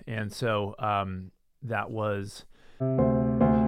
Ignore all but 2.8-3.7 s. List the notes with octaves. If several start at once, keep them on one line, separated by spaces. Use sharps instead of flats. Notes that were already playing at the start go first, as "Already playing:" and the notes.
Already playing: C3
D2 C5
D2 C5